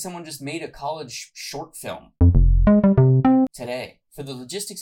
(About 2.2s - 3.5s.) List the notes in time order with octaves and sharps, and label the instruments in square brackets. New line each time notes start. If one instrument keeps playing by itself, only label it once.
[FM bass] F2
F1
G#3
G3
C3
C4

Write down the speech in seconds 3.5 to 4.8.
today. For the logistics